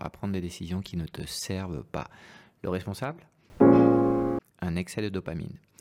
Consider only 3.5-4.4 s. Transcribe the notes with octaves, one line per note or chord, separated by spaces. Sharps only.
A#2 F3 G#3 C#4